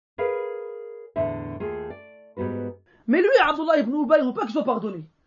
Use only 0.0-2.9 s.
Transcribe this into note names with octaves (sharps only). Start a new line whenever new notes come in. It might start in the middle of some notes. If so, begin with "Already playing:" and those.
G#4 A#4 B4 C#5 F5
E2 A2 D3 E5
D#2 A3 F4 G#4
D5
G#2 G3 B3 F#4 B4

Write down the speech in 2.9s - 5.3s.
Mais lui, Abdullah ibn Ubay, il ne veut pas qu'il soit pardonné.